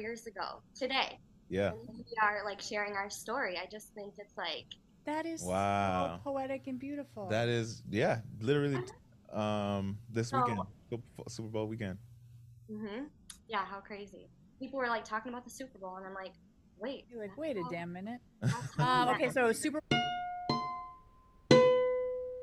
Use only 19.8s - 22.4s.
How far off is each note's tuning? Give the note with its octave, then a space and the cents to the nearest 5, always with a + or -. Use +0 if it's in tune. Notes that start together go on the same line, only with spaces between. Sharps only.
F5 +45
C6 -20
B4 +35